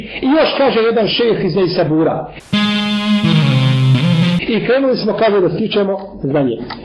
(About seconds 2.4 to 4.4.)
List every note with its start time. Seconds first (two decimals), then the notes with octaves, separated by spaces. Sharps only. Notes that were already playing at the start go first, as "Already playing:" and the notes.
2.53 G#3
3.24 E3
3.33 D#3
3.42 C#3
3.50 C3
3.94 B2
4.04 F3
4.13 E3
4.22 F3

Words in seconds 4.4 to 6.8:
i krenuli smo kaže da stičemo znanje